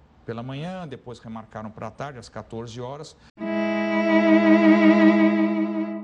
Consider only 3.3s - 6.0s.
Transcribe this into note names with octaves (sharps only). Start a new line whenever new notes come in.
G#3 E4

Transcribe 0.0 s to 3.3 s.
pela manhã, depois remarcaram para a tarde, às 14 horas.